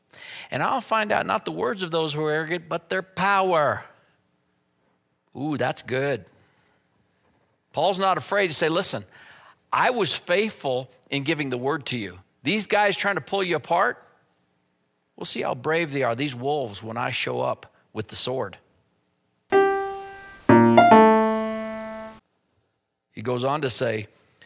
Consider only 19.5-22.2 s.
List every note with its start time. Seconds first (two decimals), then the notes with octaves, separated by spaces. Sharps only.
19.52 G4
20.49 A#2
20.77 F5
20.91 A3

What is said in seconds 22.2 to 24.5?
He goes on to say,